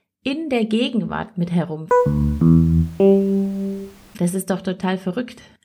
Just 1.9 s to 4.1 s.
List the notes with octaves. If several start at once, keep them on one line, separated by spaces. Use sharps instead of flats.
B4
D2
E2
G3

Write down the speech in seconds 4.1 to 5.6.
Das ist doch total verrückt.